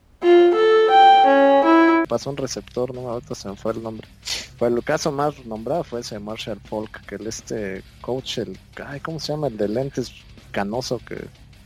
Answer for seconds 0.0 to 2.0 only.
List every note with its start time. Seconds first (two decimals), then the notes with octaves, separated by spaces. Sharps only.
0.23 F4
0.55 A4
0.91 G5
1.26 C#4
1.65 E4